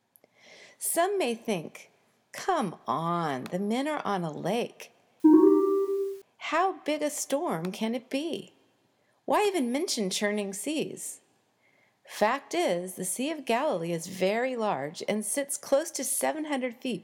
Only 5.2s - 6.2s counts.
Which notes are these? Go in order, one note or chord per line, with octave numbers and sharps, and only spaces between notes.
D#4
F#4
G4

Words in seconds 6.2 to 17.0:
How big a storm can it be? Why even mention churning seas? Fact is, the Sea of Galilee is very large and sits close to 700 feet